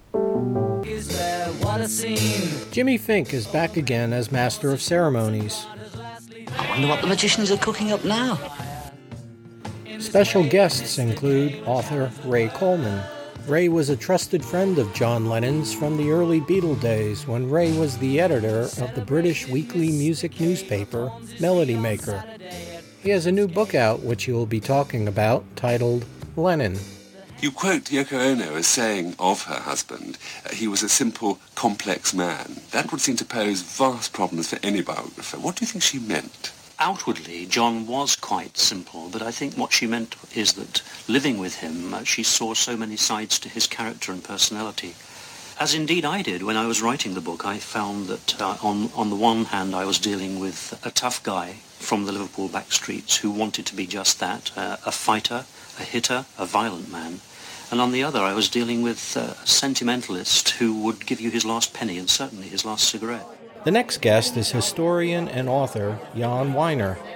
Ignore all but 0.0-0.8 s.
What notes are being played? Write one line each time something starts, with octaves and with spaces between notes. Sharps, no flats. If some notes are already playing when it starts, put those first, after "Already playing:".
G3 A3
B2 G3
A2 G4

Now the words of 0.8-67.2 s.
Is that what a scene? Jimmy Fink is back again as Master of Ceremonies. I wonder what the magicians are cooking up now. Special guests include author Ray Coleman. Ray was a trusted friend of John Lennon's from the early Beatle days when Ray was the editor of the British weekly music newspaper Melody Maker. He has a new book out which he will be talking about titled Lennon. You quote Yoko Ono as saying of her husband, uh, he was a simple, complex man. That would seem to pose vast problems for any biographer. What do you think she meant? Outwardly, John was quite simple, but I think what she meant is that living with him, uh, she saw so many sides to his character and personality. As indeed I did when I was writing the book, I found that uh, on, on the one hand I was dealing with a tough guy from the Liverpool back streets who wanted to be just that, uh, a fighter, a hitter, a violent man. And on the other, I was dealing with uh, a sentimentalist who would give you his last penny and certainly his last cigarette. The next guest is historian and author Jon Wiener.